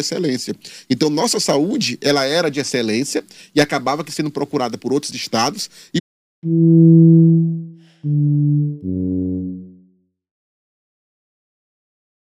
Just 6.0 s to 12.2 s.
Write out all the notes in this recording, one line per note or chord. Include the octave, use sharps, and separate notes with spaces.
E3
D3
F#2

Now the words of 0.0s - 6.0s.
excelência. Então, nossa saúde, ela era de excelência e acabava sendo procurada por outros estados e